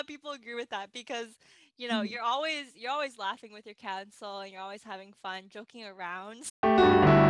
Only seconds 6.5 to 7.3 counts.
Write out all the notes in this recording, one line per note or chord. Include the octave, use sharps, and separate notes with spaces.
A3 G4
G2 F#4
F#4
G1 E4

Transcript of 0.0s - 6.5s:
of people agree with that because you know Mhm. you're always you're always laughing with your council and you're always having fun joking around